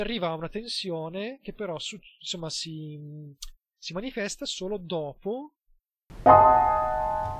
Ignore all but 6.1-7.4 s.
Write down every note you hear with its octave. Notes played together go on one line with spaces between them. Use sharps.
D#5 F#5 G#5 A5 C6 D#6